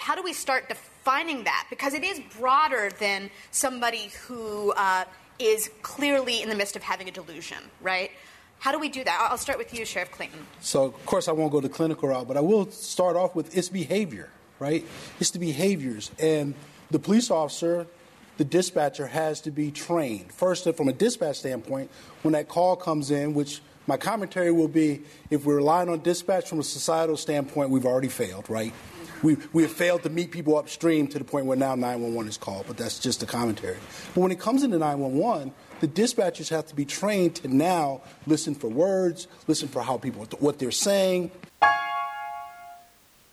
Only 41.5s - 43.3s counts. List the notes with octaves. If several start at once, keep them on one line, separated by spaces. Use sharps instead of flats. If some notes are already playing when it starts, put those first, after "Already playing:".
F5 G#5 C#6 G#6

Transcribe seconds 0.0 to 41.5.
How do we start defining that? Because it is broader than somebody who uh, is clearly in the midst of having a delusion, right? How do we do that? I'll start with you, Sheriff Clayton. So, of course, I won't go the clinical route, but I will start off with its behavior, right? It's the behaviors. And the police officer, the dispatcher, has to be trained. First, from a dispatch standpoint, when that call comes in, which my commentary will be if we're relying on dispatch from a societal standpoint, we've already failed, right? We, we have failed to meet people upstream to the point where now 911 is called, but that's just a commentary. But when it comes into 911, the dispatchers have to be trained to now listen for words, listen for how people, what they're saying,